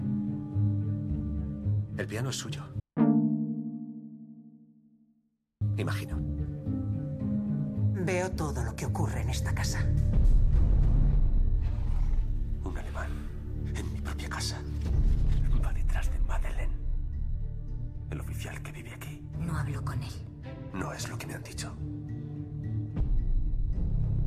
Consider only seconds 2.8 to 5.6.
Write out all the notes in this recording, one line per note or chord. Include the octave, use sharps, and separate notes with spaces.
D#3 A3 A#3 D4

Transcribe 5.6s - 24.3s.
imagino. Veo todo lo que ocurre en esta casa. Un alemán en mi propia casa. Va detrás de Madeleine. El oficial que vive aquí. No hablo con él. No es lo que me han dicho.